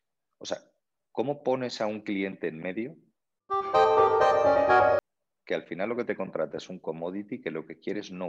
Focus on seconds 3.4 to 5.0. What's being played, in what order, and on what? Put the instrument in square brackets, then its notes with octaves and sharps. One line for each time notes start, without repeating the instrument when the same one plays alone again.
[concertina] G4
[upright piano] A4 [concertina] C5 D#5 G5
[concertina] G4 [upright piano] A#4
[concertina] C5 D#5 G5 [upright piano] D5
[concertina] C#4 [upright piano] D5
[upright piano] D#5
[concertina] F#4 A#4 D#5 G#5 [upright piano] D5
[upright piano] C#5